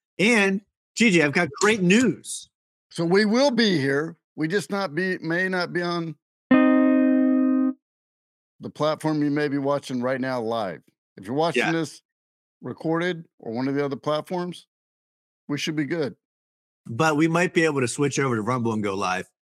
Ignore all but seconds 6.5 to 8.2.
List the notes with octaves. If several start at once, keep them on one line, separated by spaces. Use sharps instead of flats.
C4 D#4